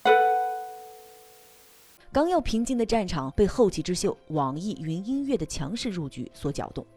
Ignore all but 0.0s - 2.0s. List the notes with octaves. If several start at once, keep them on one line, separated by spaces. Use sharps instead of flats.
A4 B4 F#5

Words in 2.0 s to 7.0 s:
刚要平静的战场被后起之秀网易云音乐的强势入局所搅动。